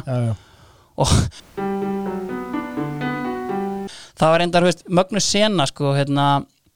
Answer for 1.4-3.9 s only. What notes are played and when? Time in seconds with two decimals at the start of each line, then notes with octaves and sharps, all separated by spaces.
1.57 G3
1.82 G3
2.06 F#3
2.29 B3
2.53 D4
2.77 D3
3.01 B3
3.24 F#4
3.49 G3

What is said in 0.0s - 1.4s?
Já, já. og